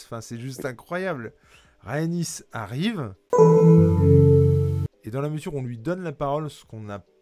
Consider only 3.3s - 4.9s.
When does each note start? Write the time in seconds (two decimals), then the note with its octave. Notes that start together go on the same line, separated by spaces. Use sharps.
3.33 B4
3.38 E3 A4
3.57 E3
3.78 F#2
3.97 C#3